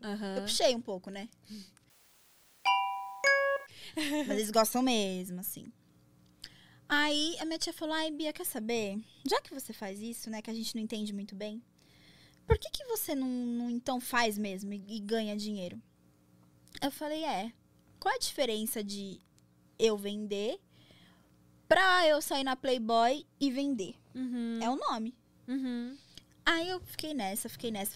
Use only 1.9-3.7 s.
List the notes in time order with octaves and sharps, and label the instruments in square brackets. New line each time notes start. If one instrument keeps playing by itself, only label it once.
[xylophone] G5 B5 F7
[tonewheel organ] C#5 [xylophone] G#6 C#7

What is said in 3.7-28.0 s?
mas eles gostam mesmo, assim. Aí a minha tia falou: "Ai, Bia, quer saber? Já que você faz isso, né, que a gente não entende muito bem, por que que você não, não então faz mesmo e- e ganha dinheiro?" Eu falei, é. Qual a diferença de eu vender pra eu sair na Playboy e vender? Uhum. É o nome. Uhum. Aí eu fiquei nessa, fiquei nessa.